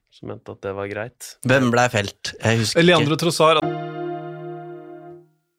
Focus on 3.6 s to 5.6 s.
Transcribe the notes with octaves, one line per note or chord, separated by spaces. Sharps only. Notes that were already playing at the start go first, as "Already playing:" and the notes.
D#3 F4 F5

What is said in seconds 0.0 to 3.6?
som mente at det var greit. Hvem ble felt? Jeg husker Leandro Trossard.